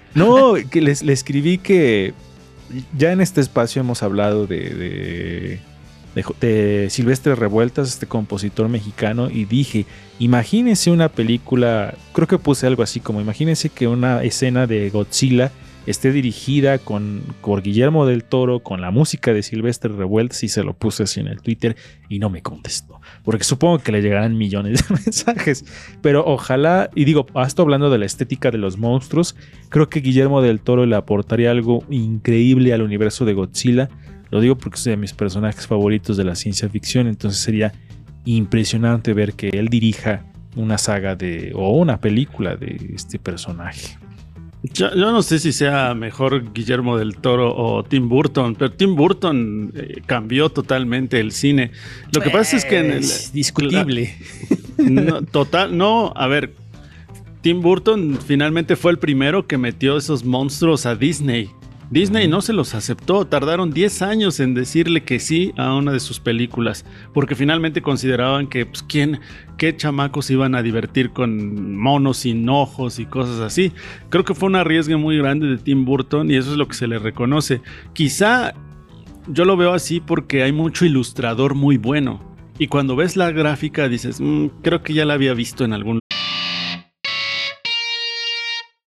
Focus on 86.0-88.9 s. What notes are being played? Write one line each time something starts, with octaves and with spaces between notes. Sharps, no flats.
F2 D5
C#5 E5
A#4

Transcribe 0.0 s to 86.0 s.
No, que le escribí que ya en este espacio hemos hablado de, de, Silvestre Revueltas, este compositor mexicano, y dije, imagínense una película, creo que puse algo así como, imagínense que una escena de Godzilla esté dirigida con, por Guillermo del Toro, con la música de Silvestre Revueltas, y se lo puse así en el Twitter y no me contestó. Porque supongo que le llegarán millones de mensajes. Pero ojalá, y digo, esto hablando de la estética de los monstruos, creo que Guillermo del Toro le aportaría algo increíble al universo de Godzilla. Lo digo porque es de mis personajes favoritos de la ciencia ficción, entonces sería impresionante ver que él dirija una saga de o una película de este personaje. Yo, no sé si sea mejor Guillermo del Toro o Tim Burton, pero Tim Burton eh, cambió totalmente el cine. Lo que pasa es que... es discutible. no, total, no, a ver, Tim Burton finalmente fue el primero que metió esos monstruos a Disney. Disney no se los aceptó, tardaron 10 años en decirle que sí a una de sus películas, porque finalmente consideraban que, pues, ¿quién, qué chamacos iban a divertir con monos sin ojos y cosas así? Creo que fue un arriesgue muy grande de Tim Burton y eso es lo que se le reconoce. Quizá yo lo veo así porque hay mucho ilustrador muy bueno. Y cuando ves la gráfica dices, mm, creo que ya la había visto en algún